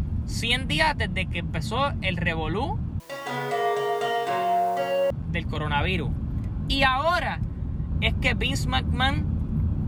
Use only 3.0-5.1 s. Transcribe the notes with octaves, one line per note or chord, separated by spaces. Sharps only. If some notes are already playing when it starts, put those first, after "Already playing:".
Already playing: E3
C#4
C#3 G#3 B3
A#3
A#3
A#3
A#2 F#3 A#3
C#4